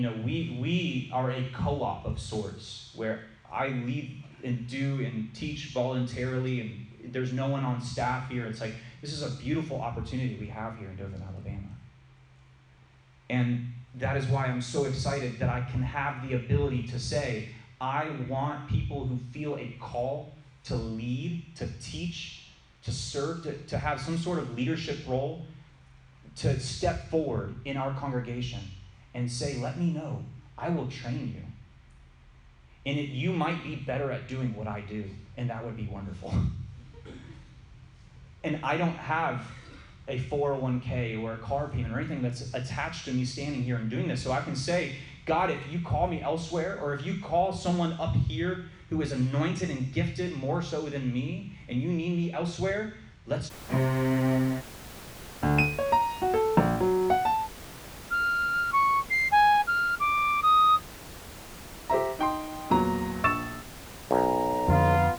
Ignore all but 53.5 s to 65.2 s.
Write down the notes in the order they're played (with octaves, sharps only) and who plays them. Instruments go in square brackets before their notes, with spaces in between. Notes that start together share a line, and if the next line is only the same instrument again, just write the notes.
[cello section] C3
[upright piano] D2
D#7
C#5
A#5
F#4
A4
A#1
F#3
F#5
A5
[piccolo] F6
C#6
C7
G#5
F6
D6
D#6
[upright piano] G4 C5 E5 A#5
D#4 G5 C6
E2 A#2 F#3 A#5
A#1 C#6 E6 A6 E7
[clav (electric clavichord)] B1 [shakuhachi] A#5
[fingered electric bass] F2 D3 [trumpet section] B3 F4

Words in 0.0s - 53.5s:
know we we are a co-op of sorts where I lead and do and teach voluntarily and there's no one on staff here. It's like this is a beautiful opportunity we have here in Dothan, Alabama. And that is why I'm so excited that I can have the ability to say, I want people who feel a call to lead, to teach, to serve, to, to have some sort of leadership role, to step forward in our congregation and say, Let me know. I will train you. And it, you might be better at doing what I do, and that would be wonderful. and I don't have a 401k or a car payment or anything that's attached to me standing here and doing this. So I can say, God, if you call me elsewhere, or if you call someone up here who is anointed and gifted more so than me, and you need me elsewhere, let's